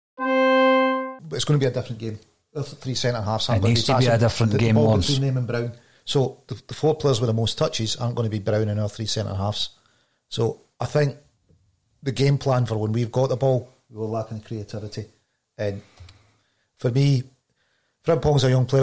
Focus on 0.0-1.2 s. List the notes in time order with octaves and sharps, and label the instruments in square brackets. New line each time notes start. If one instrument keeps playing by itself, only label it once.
[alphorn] C4 [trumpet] C5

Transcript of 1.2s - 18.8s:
It's going to be a different game. Three centre halves aren't It going needs to to be a different the, game, the ball between them and Brown. So the, the four players with the most touches aren't going to be Brown and our three centre halves. So I think the game plan for when we've got the ball, we were lacking creativity. And for me, Frimpong's a young player.